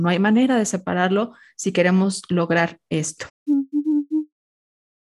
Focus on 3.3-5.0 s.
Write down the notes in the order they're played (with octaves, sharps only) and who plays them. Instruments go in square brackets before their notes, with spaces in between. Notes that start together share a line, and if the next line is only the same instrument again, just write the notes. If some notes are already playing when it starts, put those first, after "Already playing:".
[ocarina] D4
C#4
D4
D#4
D4
D#4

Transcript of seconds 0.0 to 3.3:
No hay manera de separarlo si queremos lograr esto.